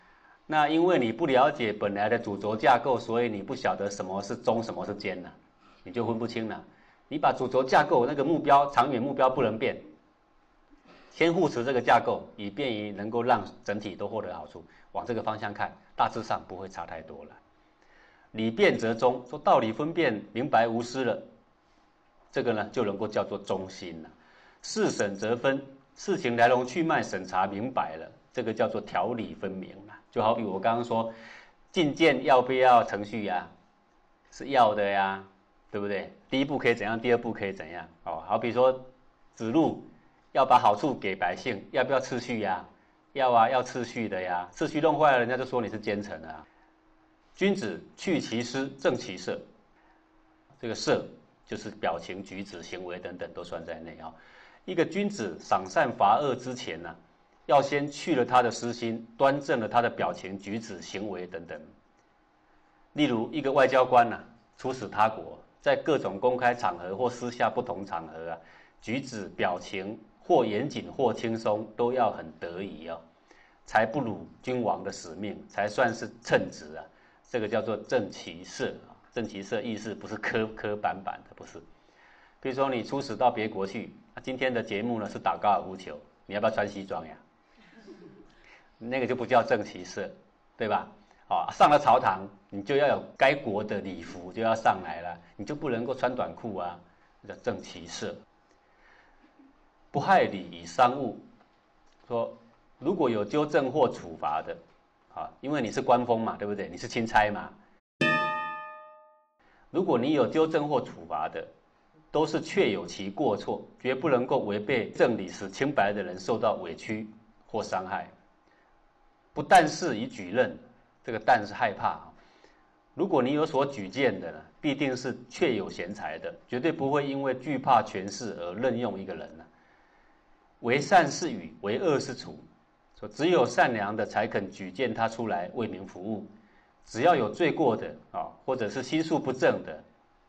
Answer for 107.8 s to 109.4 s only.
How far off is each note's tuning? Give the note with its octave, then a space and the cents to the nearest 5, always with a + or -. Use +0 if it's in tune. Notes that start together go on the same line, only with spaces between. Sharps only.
D#5 -20 A5 +0